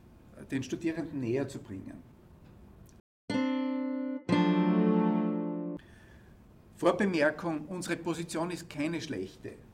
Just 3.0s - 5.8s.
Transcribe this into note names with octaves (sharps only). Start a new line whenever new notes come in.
C4 D4
F3 F#3 A3 D4